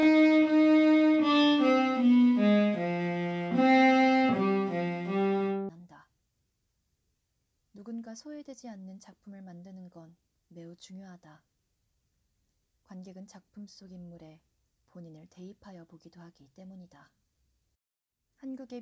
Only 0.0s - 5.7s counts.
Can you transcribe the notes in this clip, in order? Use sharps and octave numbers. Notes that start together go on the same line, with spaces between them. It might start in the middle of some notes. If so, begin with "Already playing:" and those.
Already playing: D#4
D#4
D4
C4
B3
G#3
F3
C4
G3
F3
G3